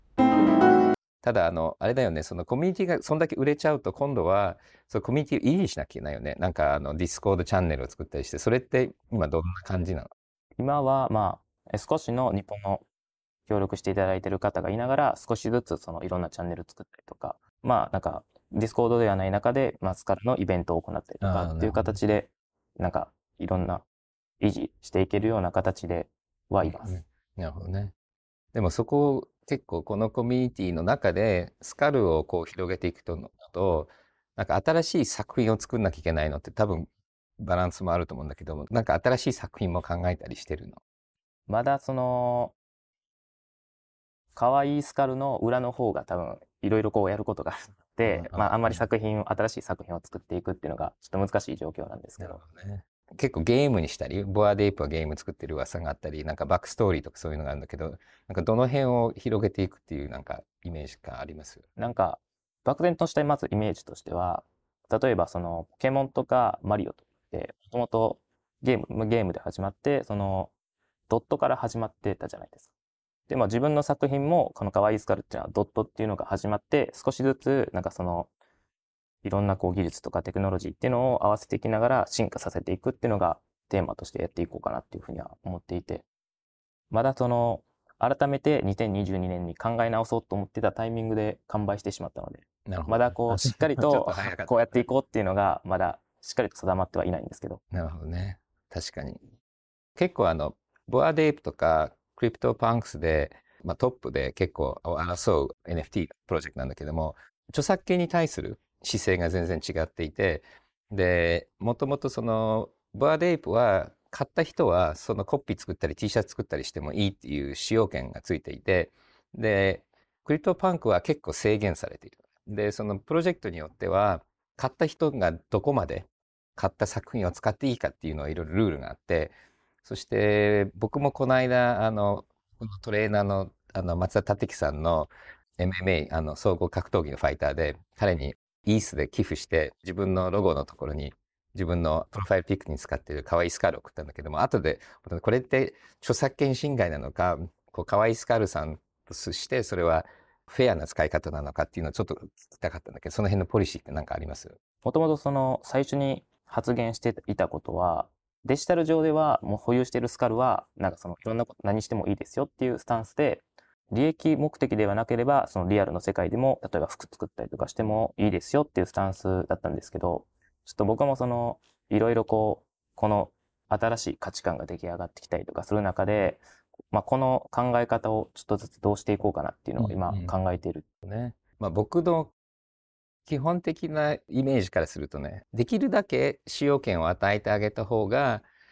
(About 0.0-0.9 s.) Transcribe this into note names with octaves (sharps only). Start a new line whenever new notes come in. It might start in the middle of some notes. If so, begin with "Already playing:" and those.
A2 C4
D#4
G3
E3 E4
A2 F#4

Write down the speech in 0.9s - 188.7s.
ただあの、あれだよね、そのコミュニティがそんだけ売れちゃうと今度は、そのコミュニティを維持しなきゃいけないよね。なんかあの、ディスコードチャンネルを作ったりして、それって今どんな感じなの？今はまあ、少しの日本の協力していただいている方がいながら、少しずつそのいろんなチャンネル作ったりとか、まあなんか、ディスコードではない中で、まあスカルのイベントを行ったりとかっていう形で、なんか、いろんな維持していけるような形ではいます。うん、なるほどね。でもそこ結構このコミュニティの中でスカルをこう広げていくとと、なんか新しい作品を作んなきゃいけないのって多分バランスもあると思うんだけども、なんか新しい作品も考えたりしてるの？まだその、可愛いスカルの裏の方が多分いろいろこうやることがあって、まああんまり作品を、新しい作品を作っていくっていうのがちょっと難しい状況なんですけど。どね。結構ゲームにしたり、ボアデイプはゲーム作ってる噂があったり、なんかバックストーリーとかそういうのがあるんだけど、なんかどの辺を広げていくっていうなんかイメージがあります？なんか、漠然としたまずイメージとしては、例えばそのポケモンとかマリオとかって、もともとゲーム、ゲームで始まって、そのドットから始まってたじゃないですか。で、まあ自分の作品もこの可愛いスカルっていうのはドットっていうのが始まって、少しずつなんかそのいろんなこう技術とかテクノロジーっていうのを合わせていきながら進化させていくっていうのがテーマとしてやっていこうかなっていうふうには思っていて、まだその、改めて2022年に考え直そうと思ってたタイミングで完売してしまったので、まだこう、しっかりとこうやっていこうっていうのが、まだしっかりと定まってはいないんですけど。なるほどね。確かに。結構あの、Bored Ape とか、 CryptoPunks で、まあトップで結構争う NFT プロジェクトなんだけども、著作権に対する姿勢が全然違っていて、で、もともとその、 Bored Ape は、買った人はそのコピー作ったり T シャツ作ったりしてもいいっていう使用権がついていて、で、クリプトパンクは結構制限されている。で、そのプロジェクトによっては、買った人がどこまで買った作品を使っていいかっていうのはいろいろルールがあって、そして僕もこの間、あの、このトレーナーのあの松田立樹さんの MMA、あの総合格闘技のファイターで、彼にイースで寄付して、自分のロゴのところに、自分のプロファイルピックに使っている可愛いスカールを送ったんだけども、後で、これって著作権侵害なのか、こう可愛いスカールさんとして、それはフェアな使い方なのかっていうのをちょっと聞きたかったんだけど、その辺のポリシーって何かあります？もともとその最初に発言していたことは、デジタル上ではもう保有しているスカルは、なんかそのいろんなこと何してもいいですよっていうスタンスで、利益目的ではなければ、そのリアルの世界でも、例えば服作ったりとかしてもいいですよっていうスタンスだったんですけど、ちょっと僕もその、いろいろこう、この新しい価値観が出来上がってきたりとかする中で、まあ、この考え方をちょっとずつどうしていこうかなっていうのを今考えている。うんうん、ね。まあ、僕の基本的なイメージからするとね、できるだけ使用権を与えてあげた方が、